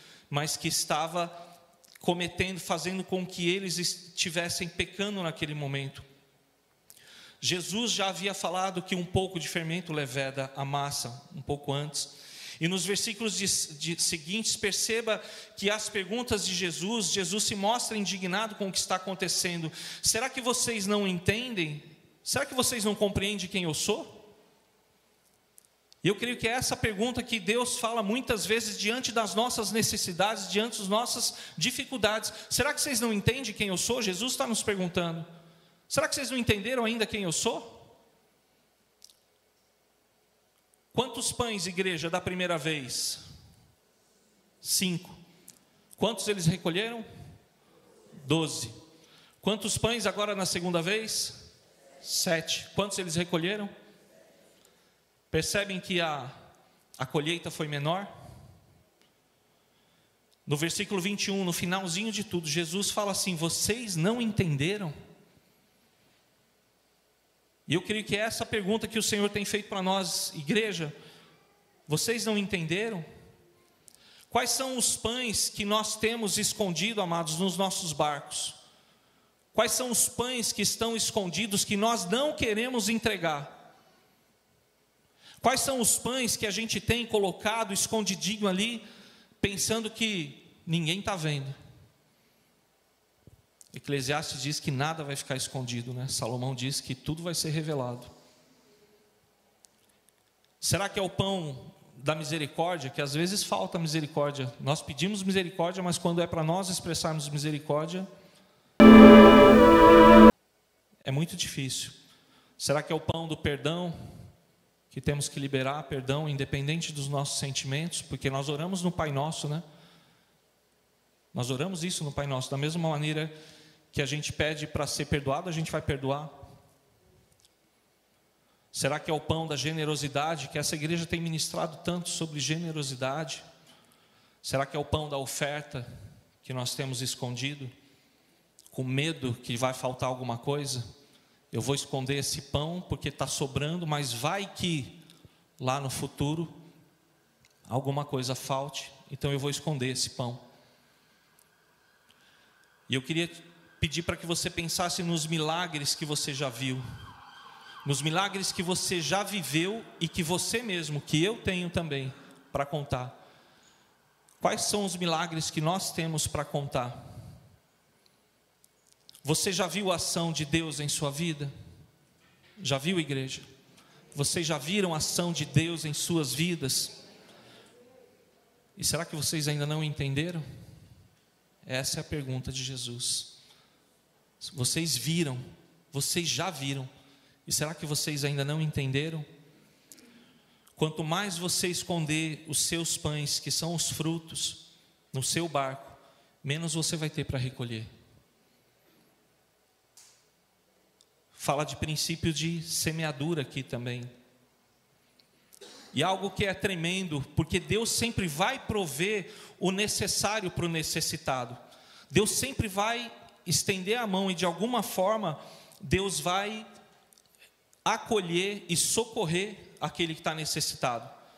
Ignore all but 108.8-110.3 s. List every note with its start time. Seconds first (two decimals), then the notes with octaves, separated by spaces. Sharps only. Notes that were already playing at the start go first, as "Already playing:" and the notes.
Already playing: A3 C4 E4 G#4 D5
109.56 A3 E4 B4 D5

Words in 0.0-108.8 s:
mas que estava cometendo, fazendo com que eles estivessem pecando naquele momento. Jesus já havia falado que um pouco de fermento leveda a massa, um pouco antes. E nos versículos de, de, seguintes, perceba que as perguntas de Jesus, Jesus se mostra indignado com o que está acontecendo. Será que vocês não entendem? Será que vocês não compreendem quem eu sou? E eu creio que é essa pergunta que Deus fala muitas vezes diante das nossas necessidades, diante das nossas dificuldades. Será que vocês não entendem quem eu sou? Jesus está nos perguntando. Será que vocês não entenderam ainda quem eu sou? Quantos pães, igreja, da primeira vez? Cinco. Quantos eles recolheram? Doze. Quantos pães agora na segunda vez? Sete. Quantos eles recolheram? Percebem que a, a colheita foi menor? No versículo 21, no finalzinho de tudo, Jesus fala assim: Vocês não entenderam? E eu creio que é essa pergunta que o Senhor tem feito para nós, igreja. Vocês não entenderam? Quais são os pães que nós temos escondido, amados, nos nossos barcos? Quais são os pães que estão escondidos que nós não queremos entregar? Quais são os pães que a gente tem colocado escondidinho ali, pensando que ninguém está vendo? Eclesiastes diz que nada vai ficar escondido, né? Salomão diz que tudo vai ser revelado. Será que é o pão da misericórdia? Que às vezes falta misericórdia. Nós pedimos misericórdia, mas quando é para nós expressarmos misericórdia,